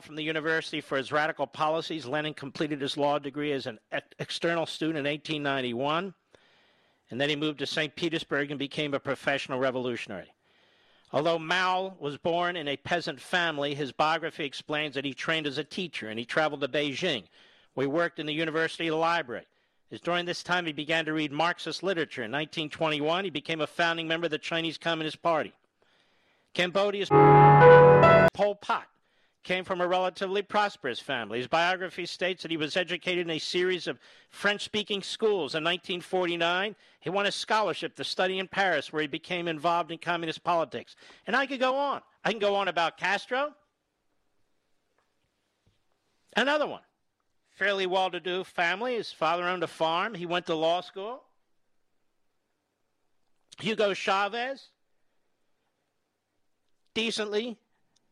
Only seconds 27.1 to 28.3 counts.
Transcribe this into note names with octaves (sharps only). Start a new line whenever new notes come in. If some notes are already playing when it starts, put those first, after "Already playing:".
Already playing: F#1 F#2 D3 E4 F#4 G#4
B4
E5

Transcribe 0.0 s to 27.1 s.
from the university for his radical policies, Lenin completed his law degree as an ex- external student in 1891, and then he moved to St. Petersburg and became a professional revolutionary. Although Mao was born in a peasant family, his biography explains that he trained as a teacher and he traveled to Beijing, where he worked in the university library. It's during this time he began to read Marxist literature. In 1921, he became a founding member of the Chinese Communist Party. Cambodia's